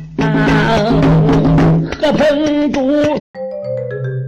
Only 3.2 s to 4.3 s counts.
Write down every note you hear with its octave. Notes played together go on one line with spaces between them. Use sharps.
G3 C5
D5
B2 C5
B4
C3 G#4
G4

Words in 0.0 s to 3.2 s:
何鹏都